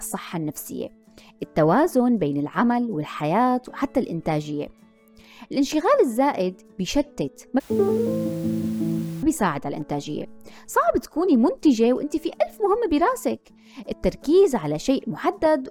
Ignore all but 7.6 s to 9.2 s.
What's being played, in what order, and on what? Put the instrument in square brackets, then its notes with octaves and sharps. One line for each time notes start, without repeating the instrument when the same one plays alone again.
[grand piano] A2 A4
G4
A2 A4
A#4
E3 C5
E3
A2
A2
E3
E3